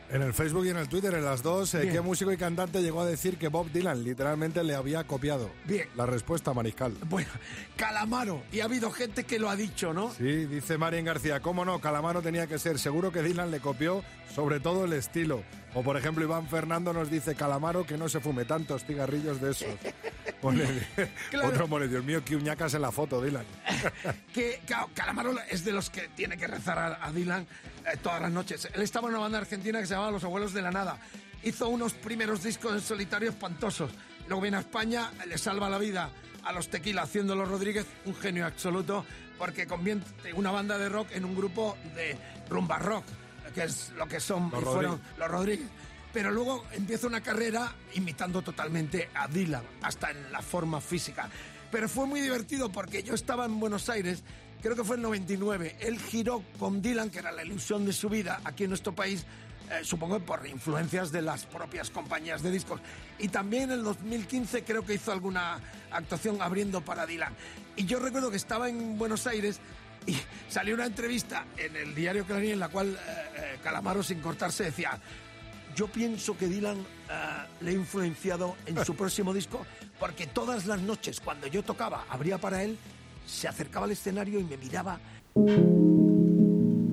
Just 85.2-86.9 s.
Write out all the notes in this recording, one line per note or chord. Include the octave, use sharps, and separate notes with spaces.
G#3
F3
D#4
G#3
F3
G#3
A#2